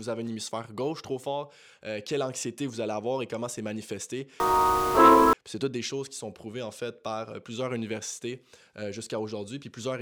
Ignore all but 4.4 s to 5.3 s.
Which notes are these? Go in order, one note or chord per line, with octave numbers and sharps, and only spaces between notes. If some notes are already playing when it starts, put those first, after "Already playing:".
Already playing: A#3 D#4 F#4
A3 C4 E4 A4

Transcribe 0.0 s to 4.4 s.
vous avez un hémisphère gauche trop fort, euh, quelle anxiété vous allez avoir et comment c'est manifesté.